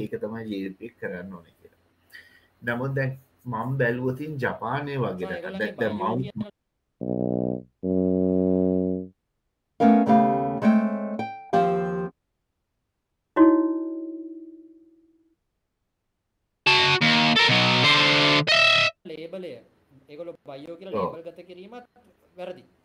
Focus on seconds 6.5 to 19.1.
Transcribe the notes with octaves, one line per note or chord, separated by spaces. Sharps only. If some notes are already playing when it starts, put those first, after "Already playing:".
B1
F#2
A3 B3 C#4 A#4 F5
D#2 C#3 A3 B3 G4 F5
G#3 A3 C4 C#5 G5
G5
D#2 F3 C4 G4 F5
D#4 E4 F#4 C#5 D#5
F#4 A5
D#2
A4 A#4
B2 F#3
D3 C5
D#5 E5